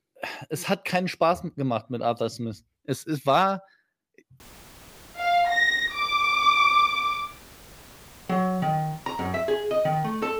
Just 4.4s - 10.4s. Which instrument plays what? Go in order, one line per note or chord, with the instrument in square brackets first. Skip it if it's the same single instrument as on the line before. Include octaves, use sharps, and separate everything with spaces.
[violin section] F5
A#6
D6
[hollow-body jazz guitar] F#3
D#3
A#5
F#2
E5
G#4
D#5
D#3
A3
A4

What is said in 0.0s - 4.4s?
es hat keinen Spaß gemacht mit Arthur Smith. Es, es war,